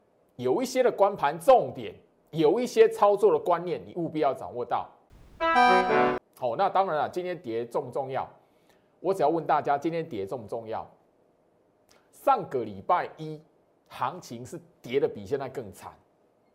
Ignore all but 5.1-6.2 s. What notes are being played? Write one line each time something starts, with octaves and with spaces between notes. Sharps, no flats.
E4
B3 G5
F#3
B2 D3 A3